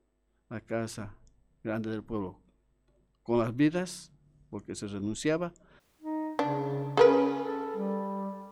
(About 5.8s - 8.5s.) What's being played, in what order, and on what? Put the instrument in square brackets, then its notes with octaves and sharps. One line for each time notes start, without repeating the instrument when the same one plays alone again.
[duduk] D#4
[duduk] C#3 [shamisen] D4
[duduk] C#4 [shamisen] G#4 A#4 B4
[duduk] A4
G3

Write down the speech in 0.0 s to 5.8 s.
la casa grande del pueblo con las vidas, porque se renunciaba,